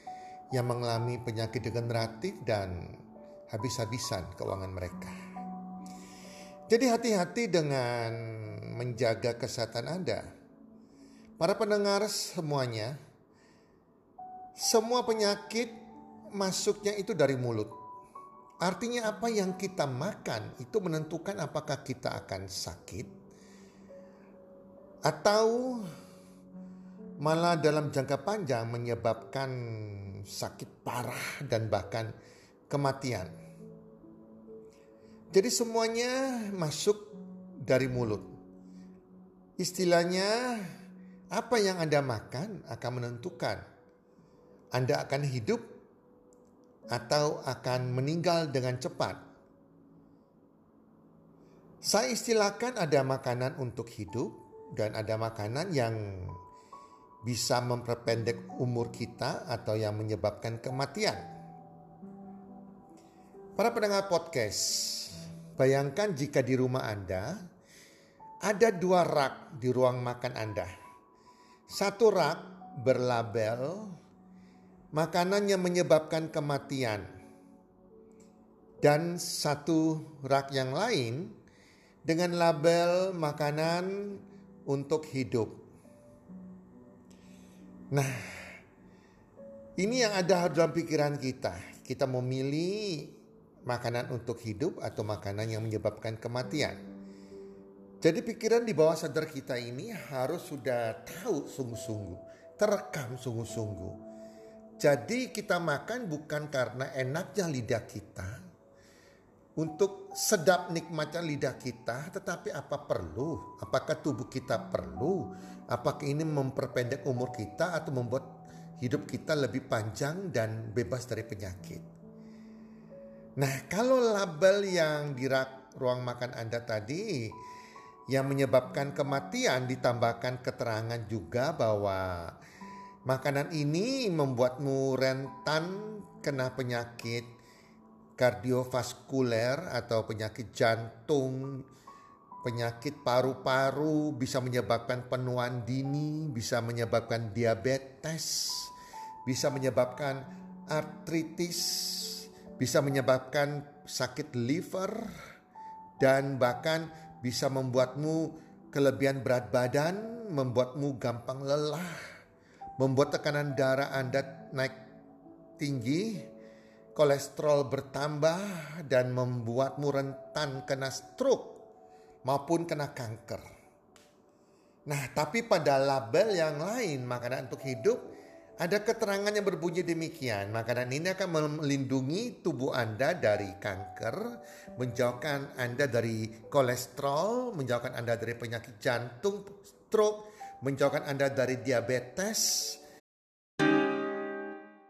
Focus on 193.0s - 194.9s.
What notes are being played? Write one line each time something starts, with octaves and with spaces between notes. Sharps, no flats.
G#3 C#4 D#4 G4